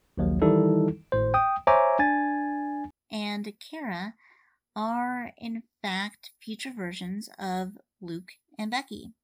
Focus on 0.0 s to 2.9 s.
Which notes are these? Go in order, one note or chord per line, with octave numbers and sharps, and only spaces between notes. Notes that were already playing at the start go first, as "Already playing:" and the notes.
A#1 D#2 F#3
D#3 E3 G3 D#4 E4 A4
G#1 A2 C5
G5 D#6
C5 C#5 E5 G#5 A#5 D6
D4 G#5 A6